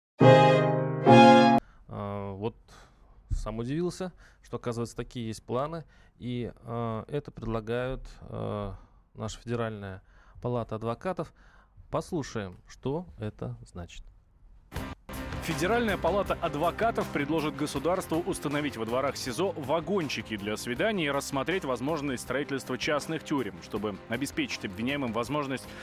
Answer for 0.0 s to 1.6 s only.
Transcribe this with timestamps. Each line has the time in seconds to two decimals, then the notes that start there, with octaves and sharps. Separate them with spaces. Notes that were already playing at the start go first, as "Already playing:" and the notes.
0.20 C3 D#3 G#4 C5 D#5
1.06 A#2 C#3 F4 C5 F5 G#5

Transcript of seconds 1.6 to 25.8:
А, вот сам удивился, что, оказывается, такие есть планы. И а, это предлагают а, наша Федеральная палата адвокатов. Послушаем, что это значит. Федеральная палата адвокатов предложит государству установить во дворах СИЗО вагончики для свиданий и рассмотреть возможность строительства частных тюрем, чтобы обеспечить обвиняемым возможность